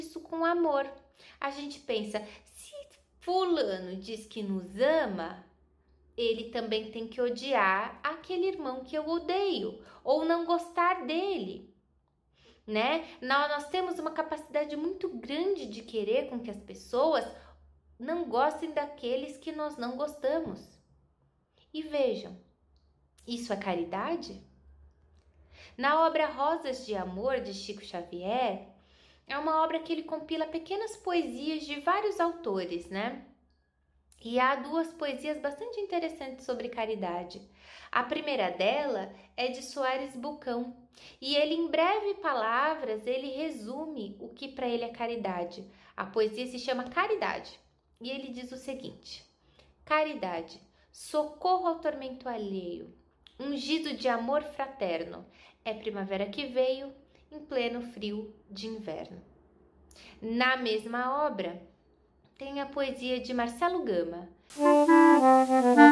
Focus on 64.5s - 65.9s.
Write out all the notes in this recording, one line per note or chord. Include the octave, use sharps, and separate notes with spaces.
D4
F4
D4 E4
C#4
C4
C4
B3
A#3 D4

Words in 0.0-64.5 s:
isso com amor. A gente pensa, se fulano diz que nos ama, ele também tem que odiar aquele irmão que eu odeio ou não gostar dele. Né? Nós temos uma capacidade muito grande de querer com que as pessoas não gostem daqueles que nós não gostamos. E vejam, isso é caridade? Na obra Rosas de Amor de Chico Xavier, é uma obra que ele compila pequenas poesias de vários autores, né? E há duas poesias bastante interessantes sobre caridade. A primeira dela é de Soares Bucão, e ele em breve palavras, ele resume o que para ele é caridade. A poesia se chama Caridade, e ele diz o seguinte: Caridade, socorro ao tormento alheio, ungido de amor fraterno, é primavera que veio em pleno frio de inverno. Na mesma obra, tem a poesia de Marcelo Gama